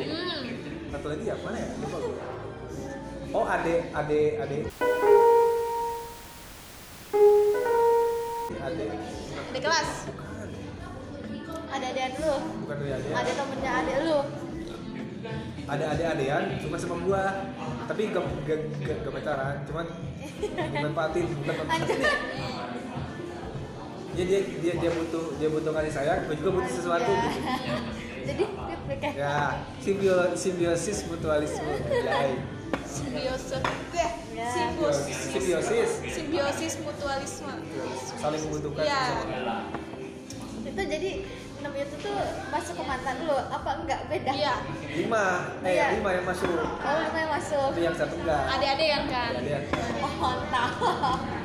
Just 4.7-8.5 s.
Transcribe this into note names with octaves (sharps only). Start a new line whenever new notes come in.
B4
G#4
A#4
G#4
B4
A#4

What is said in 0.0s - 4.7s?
Hmm. Satu lagi ya? Mana ya? Lupa gue oh ade ade ade